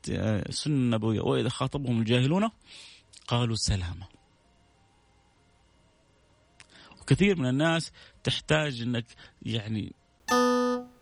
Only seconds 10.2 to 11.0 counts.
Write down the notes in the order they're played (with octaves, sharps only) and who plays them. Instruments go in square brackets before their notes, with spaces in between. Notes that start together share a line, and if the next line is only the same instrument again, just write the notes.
[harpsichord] B3 A5